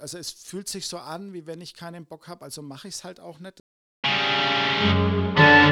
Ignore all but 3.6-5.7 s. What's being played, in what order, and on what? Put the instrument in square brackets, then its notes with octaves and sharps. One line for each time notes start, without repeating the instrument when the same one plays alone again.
[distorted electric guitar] C#3 G3
[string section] F#2 G#3
[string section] D3 [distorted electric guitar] B3 C#4 [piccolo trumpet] A5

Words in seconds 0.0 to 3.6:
Also es fühlt sich so an, wie wenn ich keinen Bock habe, also mache ich es halt auch nicht.